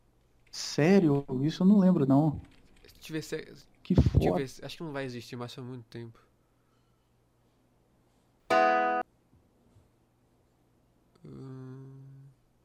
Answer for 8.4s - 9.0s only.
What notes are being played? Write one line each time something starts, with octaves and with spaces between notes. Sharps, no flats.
G#3 B3 E4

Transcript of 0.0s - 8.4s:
Sério? Isso eu não lembro, não. Deixa eu ver se... Deixa Que foda. Acho que não vai existir mais faz muito tempo.